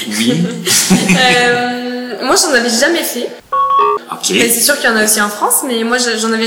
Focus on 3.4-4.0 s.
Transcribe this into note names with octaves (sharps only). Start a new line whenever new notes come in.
C5 C#6
C#6
G#4 A#5